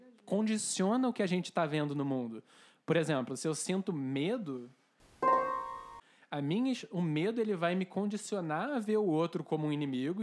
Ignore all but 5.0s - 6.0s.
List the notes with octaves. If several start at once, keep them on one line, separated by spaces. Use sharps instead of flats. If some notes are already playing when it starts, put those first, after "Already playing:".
C5
A#5
C#6
D#6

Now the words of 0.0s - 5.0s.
condiciona o que a gente está vendo no mundo. Por exemplo, se eu sinto medo,